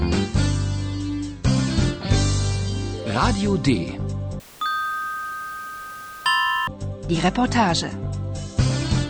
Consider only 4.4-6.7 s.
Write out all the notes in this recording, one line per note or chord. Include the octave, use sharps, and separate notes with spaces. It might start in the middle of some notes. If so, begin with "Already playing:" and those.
D#6 G6
B5 C6 E6 A6 F7 G7